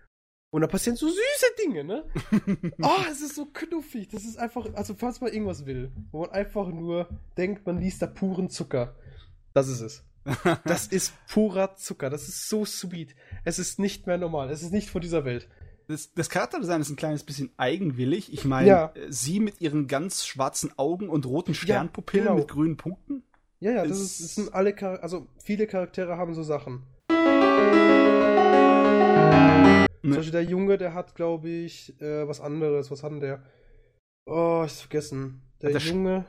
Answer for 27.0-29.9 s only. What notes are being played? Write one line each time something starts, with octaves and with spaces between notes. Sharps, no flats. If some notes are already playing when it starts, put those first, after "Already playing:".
E4
C#4
G4
G#3
E4
C#4
G#3
G#3
F#4
C#4
G#3
G#3
F#4
D#3
F#2
F#2
G3